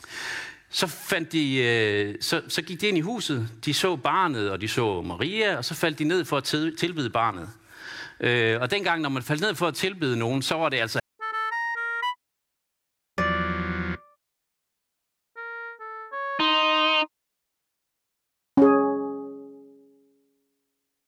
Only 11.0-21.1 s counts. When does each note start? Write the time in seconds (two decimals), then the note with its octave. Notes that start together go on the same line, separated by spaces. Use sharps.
11.21 A4
11.33 A4
11.51 A#5
11.76 A#4
12.02 B5
13.18 E2 F3 F#3 D5
15.36 A#4
15.80 A4
16.12 C#5
16.40 D#4 C6
18.57 C#4 G#4